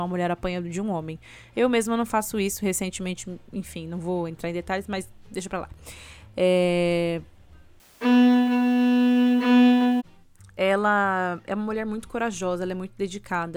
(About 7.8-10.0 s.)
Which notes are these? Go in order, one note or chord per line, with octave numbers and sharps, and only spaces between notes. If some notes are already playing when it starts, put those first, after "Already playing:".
B3
B3
B3